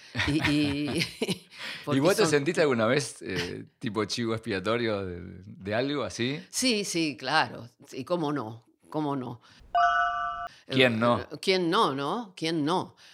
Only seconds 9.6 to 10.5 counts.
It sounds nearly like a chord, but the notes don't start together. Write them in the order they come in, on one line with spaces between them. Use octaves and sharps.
F5 D6 E6 F#6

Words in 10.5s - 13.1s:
¿Quién no? Eh, ¿Quién no, no? ¿Quién no?